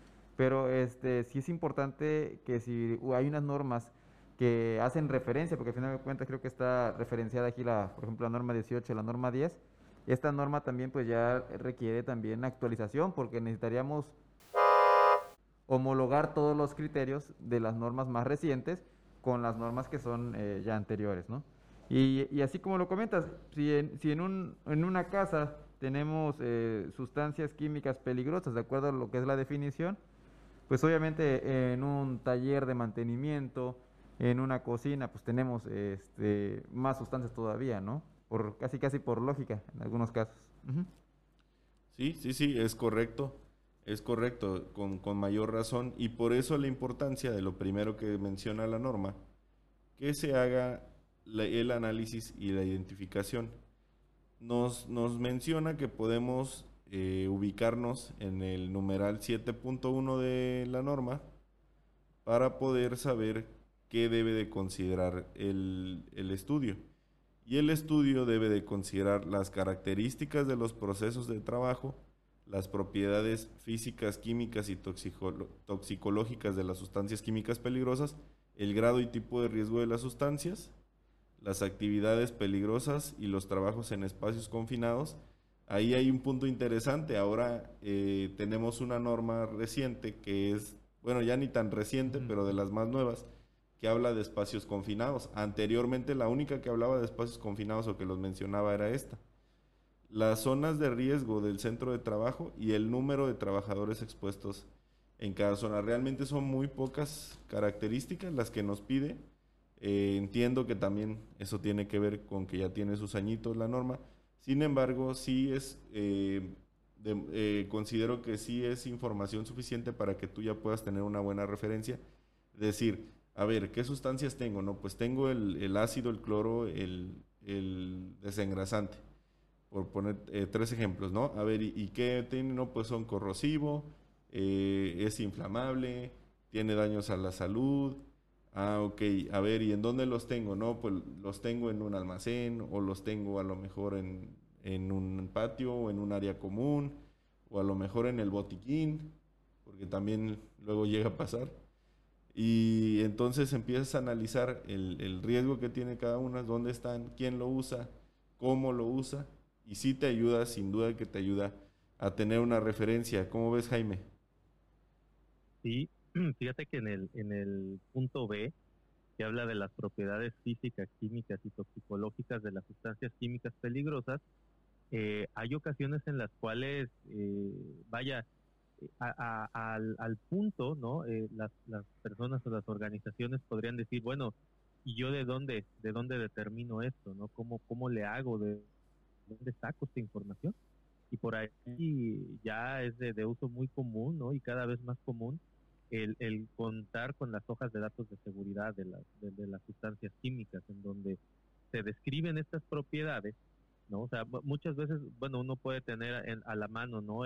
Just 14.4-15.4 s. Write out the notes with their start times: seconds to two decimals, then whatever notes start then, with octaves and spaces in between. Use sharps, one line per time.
14.56 G#4 B4 C5 D5 D#5 F5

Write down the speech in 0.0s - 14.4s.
pero este sí es importante que si hay unas normas que hacen referencia, porque al final de cuentas creo que está referenciada aquí la, por ejemplo, la norma 18, la norma 10. Esta norma también pues ya requiere también actualización porque necesitaríamos